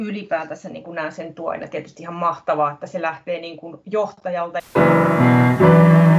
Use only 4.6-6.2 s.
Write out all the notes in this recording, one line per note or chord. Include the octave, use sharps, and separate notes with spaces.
F#1 F#2 E3 D4 B4
B2
F#2 E3 F#3 D4 B4 D5